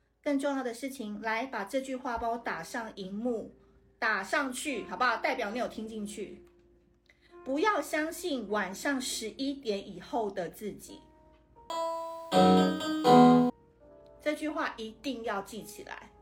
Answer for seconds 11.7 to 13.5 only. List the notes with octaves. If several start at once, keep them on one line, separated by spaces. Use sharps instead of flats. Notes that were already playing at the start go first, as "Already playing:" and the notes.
Already playing: E4
F#2 C#3 F#3 D#4
D#4
D#4
E2 B2 G#3 B3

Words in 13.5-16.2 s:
这句话一定要记起来。